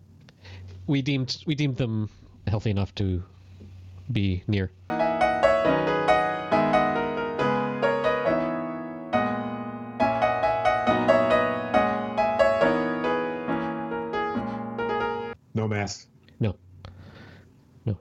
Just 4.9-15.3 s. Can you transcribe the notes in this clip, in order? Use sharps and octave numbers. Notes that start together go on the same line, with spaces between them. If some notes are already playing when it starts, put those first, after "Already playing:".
Already playing: E3 A#3 D#4 D#5 F#5
E5 G#5
D#5 F#5
C#5 E5
D#3 F#3 C#4 B4 D#5
G#4 B4
D#5 F#5
D#3 G#3 B3 E5 G#5
D#5 F#5
A#4
A#4
C#3 G#3 B3 G#4 B4
A#4 C#5
B4 D#5
E3 B3 D#4 C#5 E5
A#2 G#3 B3 D#5 F#5
A#2 A#3 C#4 E5 G#5
D#5 F#5
E5 G#5
D#5 F#5
A#2 F#3 B3 D#4 D#5 F#5
C#5 E5
B4 D#5
A#2 G#3 C#4 D#5 F#5
E5 G#5
C#5 E5
E3 B3 D#4 A#4 C#5
G#4 B4
E3 A#3 C#4
A#4
G#4
A#2 G#3 C#4
A#4
G#4
A#4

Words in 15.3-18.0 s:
no mask. No. No.